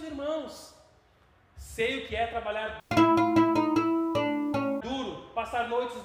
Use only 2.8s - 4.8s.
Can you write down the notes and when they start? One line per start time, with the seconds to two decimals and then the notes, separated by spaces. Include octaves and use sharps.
2.91 F4
2.97 E4
3.17 F4
3.36 E4
3.55 D#4
3.76 E4
4.15 D4
4.54 C#4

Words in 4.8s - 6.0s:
duro, passar noites